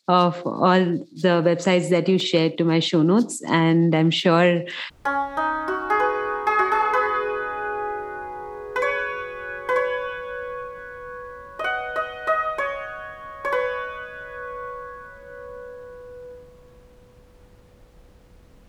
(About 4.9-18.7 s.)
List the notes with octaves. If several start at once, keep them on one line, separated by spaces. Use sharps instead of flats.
C#4
D#4
F#4
G#4
B4
G#4
F#4
G#4
B4
B4
C#5
B4
C#5
D#5 F#5
D#5
D#5
C#5
C#5
B4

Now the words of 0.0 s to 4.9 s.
of all the websites that you shared to my show notes, and I'm sure